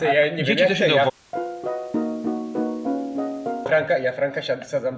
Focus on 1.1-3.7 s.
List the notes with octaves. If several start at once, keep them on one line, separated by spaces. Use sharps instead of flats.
F4 B4 F5
F#4 B4 D#5 F#5
A#3 D#4 F#4 A#4 D#5
A#3 D#4 F#4
A#3 D#4 F#4 B4
C#4 F4 B4 F5
C#4 G#4 D#5 F#5
B3 F#4 A#4 F5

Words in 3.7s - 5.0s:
Franka, ja Franka sadzam